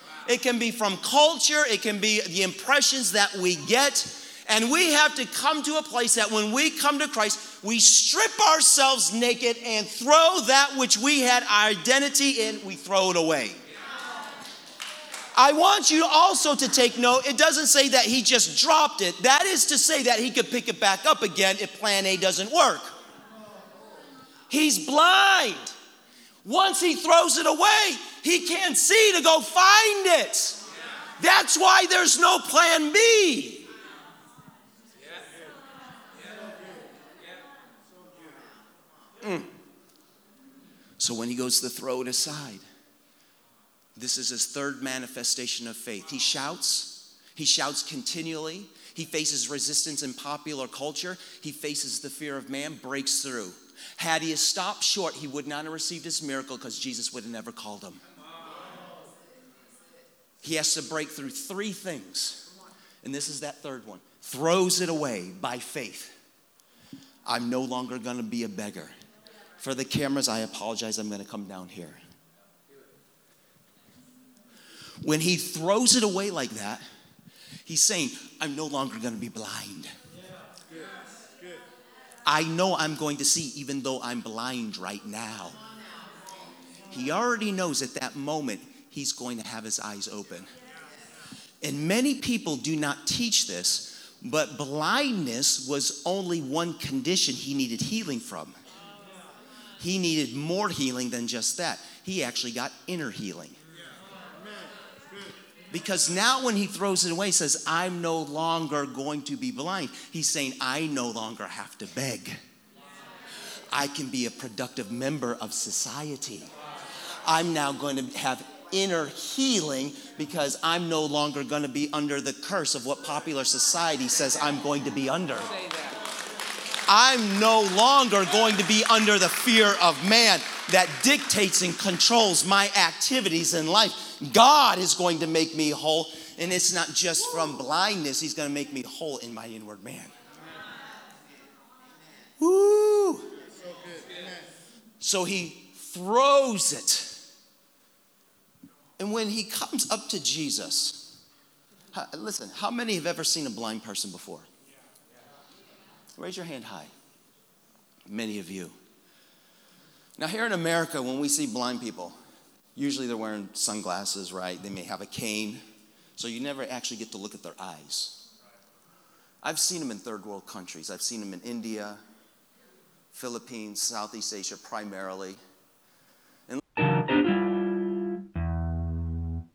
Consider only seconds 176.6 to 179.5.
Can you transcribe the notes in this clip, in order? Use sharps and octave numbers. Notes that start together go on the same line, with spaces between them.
C#3 E3 F#3 D#4 A#4 A5
B3 D4 D#4 G4 C5 A#5
G3 E4 F4
E2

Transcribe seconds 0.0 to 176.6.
It can be from culture, it can be the impressions that we get. And we have to come to a place that when we come to Christ, we strip ourselves naked and throw that which we had identity in, we throw it away. I want you also to take note, it doesn't say that he just dropped it. That is to say that he could pick it back up again if plan A doesn't work. He's blind. Once he throws it away, he can't see to go find it. That's why there's no plan B. Mm. So when he goes to throw it aside, this is his third manifestation of faith. He shouts, he shouts continually. He faces resistance in popular culture. He faces the fear of man, breaks through. Had he stopped short, he would not have received his miracle because Jesus would have never called him. He has to break through three things. And this is that third one throws it away by faith. I'm no longer going to be a beggar. For the cameras, I apologize. I'm going to come down here. When he throws it away like that, he's saying, I'm no longer going to be blind. I know I'm going to see even though I'm blind right now. He already knows at that moment he's going to have his eyes open. And many people do not teach this, but blindness was only one condition he needed healing from. He needed more healing than just that. He actually got inner healing. Because now when he throws it away, he says, I'm no longer going to be blind. He's saying, I no longer have to beg. I can be a productive member of society. I'm now going to have inner healing because I'm no longer going to be under the curse of what popular society says I'm going to be under. I'm no longer going to be under the fear of man that dictates and controls my activities in life. God is going to make me whole, and it's not just from blindness, He's going to make me whole in my inward man. Woo! So he throws it. And when he comes up to Jesus, listen, how many have ever seen a blind person before? Raise your hand high. Many of you. Now, here in America, when we see blind people, usually they're wearing sunglasses, right? They may have a cane, so you never actually get to look at their eyes. I've seen them in third world countries. I've seen them in India, Philippines, Southeast Asia primarily. And